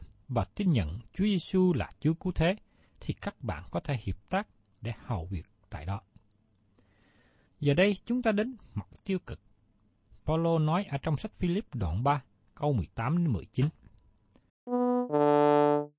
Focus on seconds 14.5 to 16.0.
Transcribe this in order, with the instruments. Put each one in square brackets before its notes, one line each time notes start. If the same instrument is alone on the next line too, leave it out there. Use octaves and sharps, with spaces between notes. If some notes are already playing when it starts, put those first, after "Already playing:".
[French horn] B3
D3